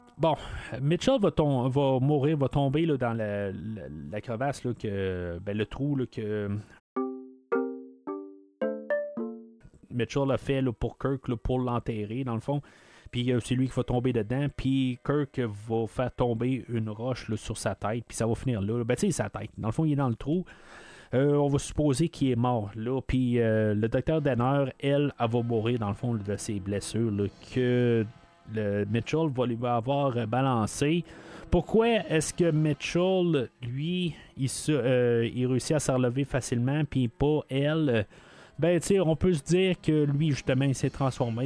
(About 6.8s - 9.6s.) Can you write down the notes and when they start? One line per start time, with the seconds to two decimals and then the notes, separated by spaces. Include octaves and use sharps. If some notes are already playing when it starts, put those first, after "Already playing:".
6.96 C4 G4
7.52 C4 G4 A#4
8.07 D4 G4
8.62 A3 D4 A4 C5
8.90 D5
9.17 A#3 F4 A4